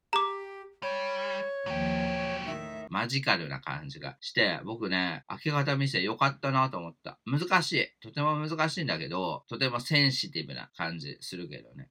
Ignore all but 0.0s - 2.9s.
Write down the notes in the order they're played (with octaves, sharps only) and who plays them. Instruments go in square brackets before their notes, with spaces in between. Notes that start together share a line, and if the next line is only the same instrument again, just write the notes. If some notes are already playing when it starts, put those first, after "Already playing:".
[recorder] G4 [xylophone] A#5 D6
[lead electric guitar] G3 [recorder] C#5
[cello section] D#2 F3 [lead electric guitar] F#3 G4
[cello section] A2 D#3 [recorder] E5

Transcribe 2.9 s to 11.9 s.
マジカルな感じがして、僕ね、明け方店良かったなと思った。難しい。とても難しいんだけど、とてもセンシティブな感じするけどね。